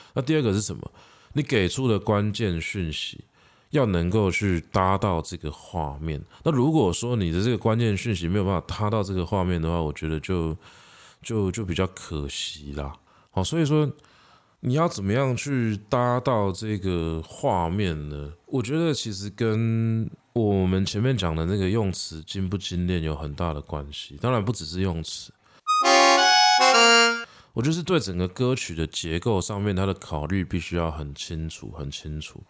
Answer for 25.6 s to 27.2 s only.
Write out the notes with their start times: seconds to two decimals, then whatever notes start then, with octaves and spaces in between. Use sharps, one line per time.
25.68 D#6
25.84 C#4 F4 G4
26.18 F#5 G#5
26.60 C4 F#4
26.74 A#3 F6